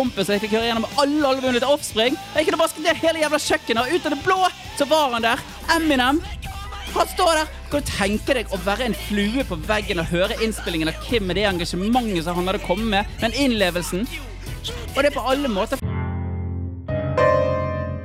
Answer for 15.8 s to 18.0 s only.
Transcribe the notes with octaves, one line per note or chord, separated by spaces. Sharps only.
F2 G#2 C3
F1 G2 C#3 D#5
C5 D5 D#5